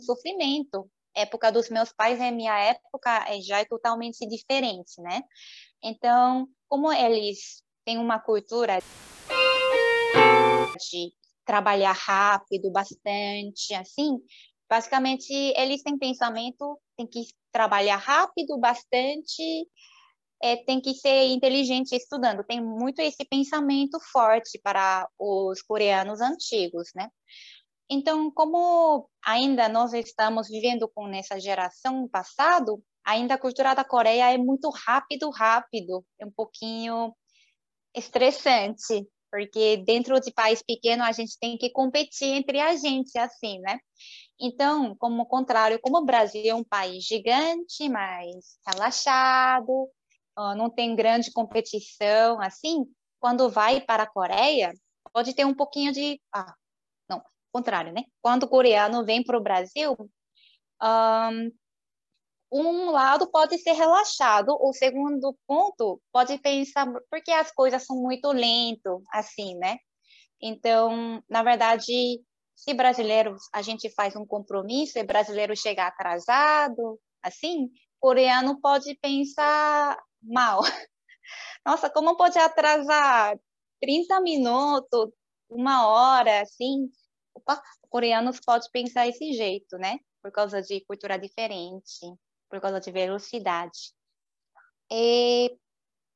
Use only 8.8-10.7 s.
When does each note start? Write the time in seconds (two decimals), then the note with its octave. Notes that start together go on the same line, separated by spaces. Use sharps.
9.31 C5 D#6 F6
9.71 A#4
10.14 B2 C4 A4 D6